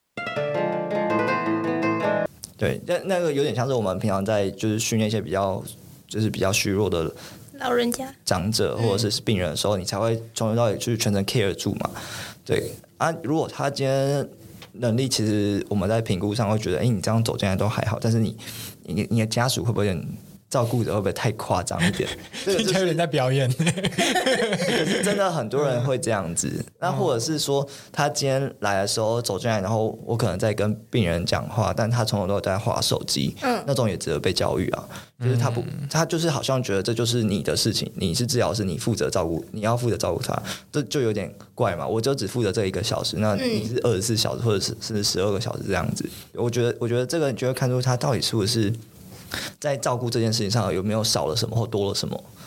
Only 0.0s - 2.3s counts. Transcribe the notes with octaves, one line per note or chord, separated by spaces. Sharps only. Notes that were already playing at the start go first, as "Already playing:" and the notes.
F5
E5
D3 D5
F3 G#3
D3
F3 G#3
A2 C5
B4
E3 B3 C5
A2
E3 B3
A2 C5
E3 G#3 D4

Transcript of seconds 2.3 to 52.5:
对，那那个有点像是我们平常在就是训练一些比较就是比较虚弱的 老人家，长者或者是病人的时候，你才会从头到尾就是全程 care 住嘛。对啊，如果他今天能力，其实我们在评估上会觉得，哎，你这样走进来都还好，但是你你你的家属会不会有点照顾者会不会太夸张一点？这个就是听起来有点在表演。可是真的很多人会这样子，那或者是说他今天来的时候走进来，然后我可能在跟病人讲话，但他从头到尾都在划手机，嗯那种也值得被教育啊。就是他不，他就是好像觉得这就是你的事情，你是治疗师，你负责照顾，你要负责照顾他，这就有点怪嘛。我就只负责这一个小时，那你是二十四小时或者是甚至十二个小时这样子，我觉得，我觉得这个你就会看出他到底是不是在照顾这件事情上有没有少了什么或多了什么。